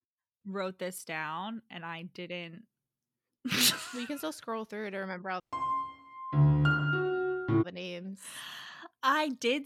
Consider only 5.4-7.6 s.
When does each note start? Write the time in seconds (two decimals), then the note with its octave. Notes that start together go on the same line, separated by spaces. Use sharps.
5.53 C6
6.32 D2
6.65 F6
6.93 F#4
7.48 A2